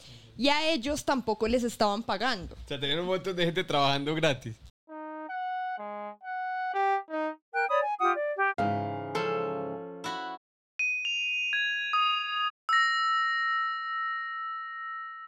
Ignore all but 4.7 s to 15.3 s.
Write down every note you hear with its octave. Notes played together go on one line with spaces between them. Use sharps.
D#4
F#5
G#3
F#5
G4
D#4
A#4 G5 F#6
C#5 D5 B5 D#6
G#5
F4 G4 F#5 D#6
D5
G4
G#2 C#3 E3 F5
F3 C#4 A4 C6
E4 F#4 B5
D#7
F7
G#6
D#6
E6 A#6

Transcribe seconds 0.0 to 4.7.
Y a ellos tampoco les estaban pagando. O sea, tenían un montón de gente trabajando gratis.